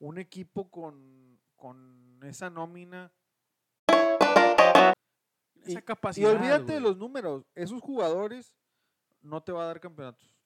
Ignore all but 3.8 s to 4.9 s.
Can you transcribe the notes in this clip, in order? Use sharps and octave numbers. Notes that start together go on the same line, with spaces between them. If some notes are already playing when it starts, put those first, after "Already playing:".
E4 C#5
D4 B4
D4 F4 A#4
F3 F4 G4 C#5 D#5
F#3 B3 E4 F#4